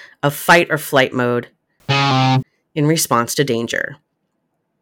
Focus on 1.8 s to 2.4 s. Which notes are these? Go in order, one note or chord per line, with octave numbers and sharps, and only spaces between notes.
C#3
C3